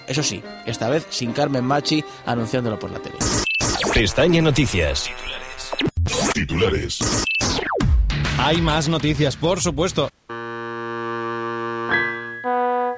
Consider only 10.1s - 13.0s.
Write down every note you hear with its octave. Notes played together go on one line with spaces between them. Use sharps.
A#2
G6 G#6 B6
B3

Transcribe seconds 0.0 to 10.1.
Eso sí, esta vez sin Carmen Machi anunciándolo por la tele. Pestaña Noticias. Titulares. Hay más noticias, por supuesto.